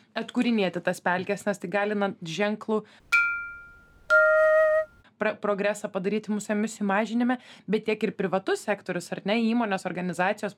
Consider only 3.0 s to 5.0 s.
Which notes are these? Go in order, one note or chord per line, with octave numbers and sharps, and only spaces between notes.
F6 D7 D#7
D#5 F6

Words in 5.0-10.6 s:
pra, progresą padaryti mūsų emisijų mažinime, bet tiek ir privatus sektorius, ar ne, įmonės organizacijos